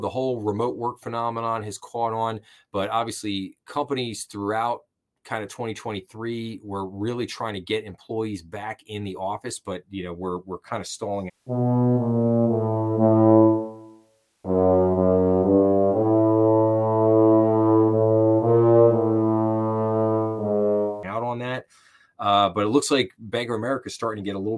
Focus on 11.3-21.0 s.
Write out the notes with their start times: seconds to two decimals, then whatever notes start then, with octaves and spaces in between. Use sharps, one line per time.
11.49 B2
11.98 A#2
12.48 A2
12.97 A2
14.45 F#2
14.95 F#2
15.44 G2
15.93 A2
17.90 A2
18.41 A#2
18.90 A2
20.38 G#2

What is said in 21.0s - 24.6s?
out on that. Uh, but it looks like Bank of America is starting to get a little